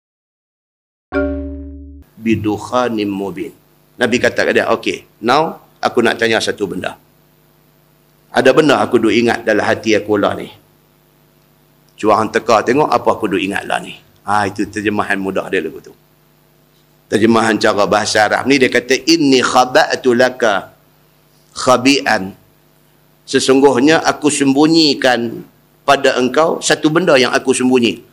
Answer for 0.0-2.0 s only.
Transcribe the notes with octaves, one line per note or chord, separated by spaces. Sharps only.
D2 C#4 G4 D5 F6